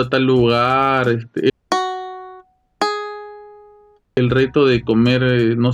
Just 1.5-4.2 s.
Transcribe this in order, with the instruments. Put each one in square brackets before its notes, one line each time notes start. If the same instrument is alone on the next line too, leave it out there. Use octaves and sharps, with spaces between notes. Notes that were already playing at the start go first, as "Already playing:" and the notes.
[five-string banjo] F#4
G#4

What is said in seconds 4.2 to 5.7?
el reto de comer eh, no